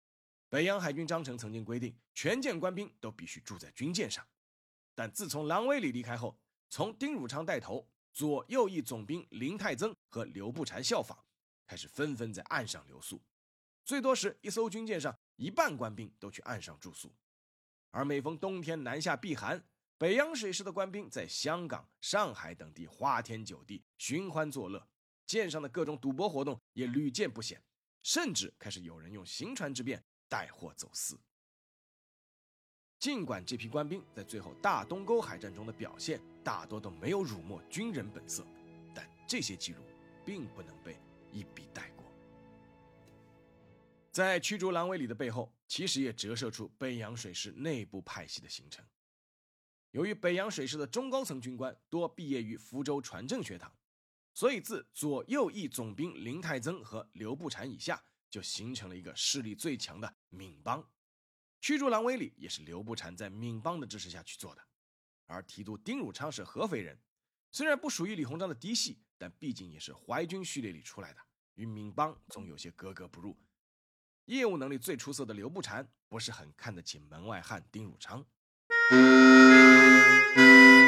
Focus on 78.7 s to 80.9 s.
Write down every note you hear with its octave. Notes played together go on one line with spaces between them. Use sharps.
A#4
C3
G#4
C3 B4